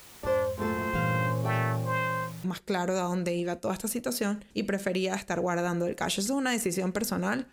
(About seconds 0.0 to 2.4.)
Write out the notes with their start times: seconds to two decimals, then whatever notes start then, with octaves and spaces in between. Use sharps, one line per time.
0.23 F2 G#2 D4 C5 D5
0.58 F#2 A#2 A3 A4 C5
0.93 G2 A#2 E3 C#4 F5
1.44 G3 A3 D5 G5
1.85 C5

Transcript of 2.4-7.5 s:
más claro de dónde iba toda esta situación y prefería estar guardando el cash. Es una decisión personal.